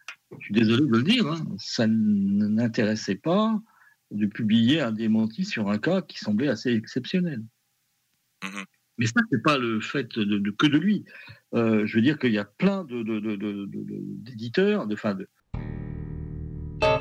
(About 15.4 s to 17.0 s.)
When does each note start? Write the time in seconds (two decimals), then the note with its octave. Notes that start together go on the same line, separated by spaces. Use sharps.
15.53 D#1 D2
16.82 D1 C3 A4 C#5 D#5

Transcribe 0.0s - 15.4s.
je suis désolé de le dire, hein, ça n'intéressait pas de publier un démenti sur un cas qui semblait assez exceptionnel. Mm-hmm. Mais ça, n'est pas le fait de, que de lui. Euh, je veux dire qu'il y a plein d'éditeurs, de,